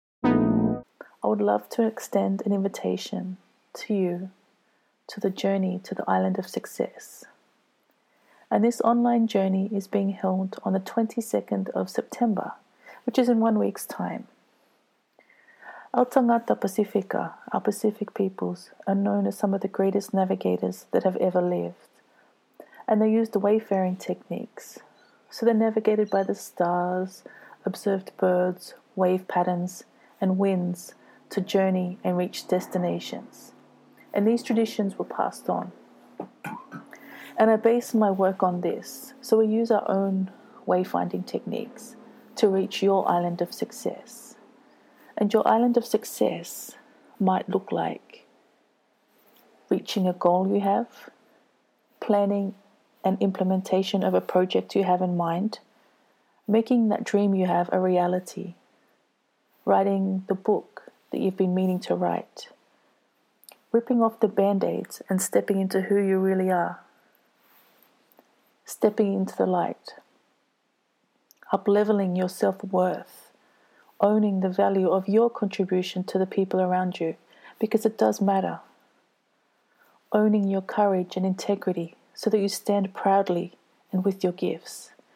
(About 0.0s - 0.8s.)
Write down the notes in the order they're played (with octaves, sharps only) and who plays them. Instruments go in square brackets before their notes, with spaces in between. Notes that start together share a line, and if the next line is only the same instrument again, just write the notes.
[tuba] A#1 [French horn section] A3 [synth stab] B3 D#4